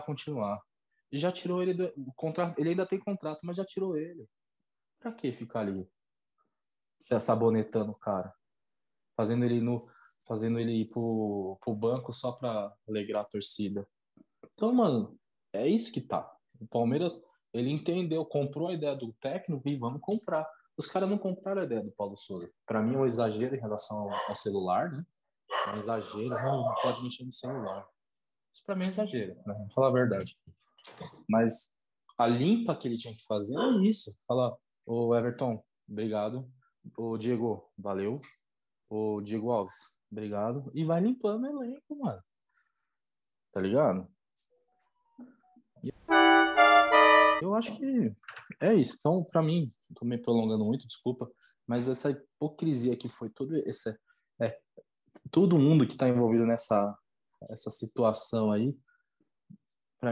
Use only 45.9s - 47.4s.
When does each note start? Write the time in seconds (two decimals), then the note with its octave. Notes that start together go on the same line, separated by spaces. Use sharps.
46.10 E4 G4 D5 F#5
46.55 D#4 G#4 D5 F5
46.91 D#4 A4 D5 D#5 B5